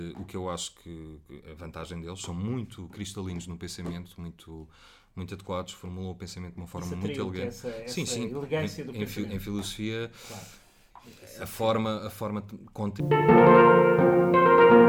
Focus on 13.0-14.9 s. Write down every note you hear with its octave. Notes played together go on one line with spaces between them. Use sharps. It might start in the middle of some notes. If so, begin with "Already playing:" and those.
Already playing: D3 F3
A4
F3 A#3 A4
A#4
C5
A#4
F3 C4
C5
A#4
A#4
F3 A#3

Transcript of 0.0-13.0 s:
o que eu acho que a vantagem deles, são muito cristalinos no pensamento, muito muito adequados, formulam o pensamento de uma forma muito elegante. Essa, essa sim, sim. Elegância do em, em, filosofia, claro. a forma, a forma conta